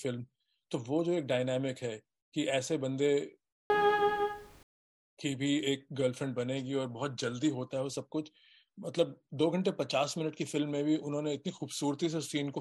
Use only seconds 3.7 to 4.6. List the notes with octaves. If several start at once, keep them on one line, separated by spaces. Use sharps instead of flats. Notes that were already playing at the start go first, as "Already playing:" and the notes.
Already playing: G#4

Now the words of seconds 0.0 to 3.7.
फ़िल्म तो वो जो एक डायनामिक है कि ऐसे बंदे